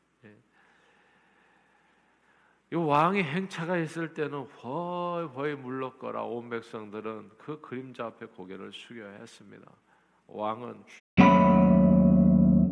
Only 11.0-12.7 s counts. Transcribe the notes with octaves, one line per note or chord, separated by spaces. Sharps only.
D#2 F#3 A3 C#4 F#5 B5